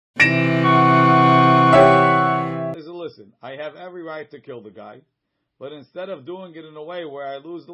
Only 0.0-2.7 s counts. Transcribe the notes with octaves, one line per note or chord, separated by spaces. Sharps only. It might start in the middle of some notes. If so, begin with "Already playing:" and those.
C3 E3 A#6 D7 E7
F#5 C#6
G4 C#5 E5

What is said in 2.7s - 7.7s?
he said, "Listen, I have every right to kill the guy, but instead of doing it in a way where I lose the